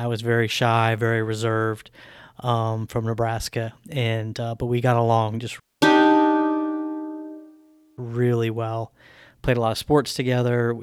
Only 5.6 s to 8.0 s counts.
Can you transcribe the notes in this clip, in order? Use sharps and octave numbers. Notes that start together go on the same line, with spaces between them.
D4 D#4 G4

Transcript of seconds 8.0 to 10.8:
really well. Played a lot of sports together.